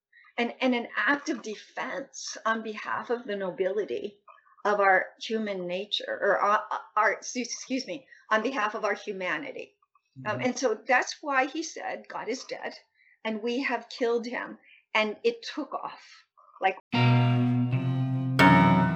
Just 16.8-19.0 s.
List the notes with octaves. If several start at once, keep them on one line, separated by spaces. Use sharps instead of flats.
B2 B3 F5 A#5
C3 F3
F#2 D#3 E3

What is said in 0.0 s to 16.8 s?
and, and an act of defense on behalf of the nobility of our human nature or our, our excuse me on behalf of our humanity um, mm-hmm. um, and so that's why he said god is dead and we have killed him and it took off like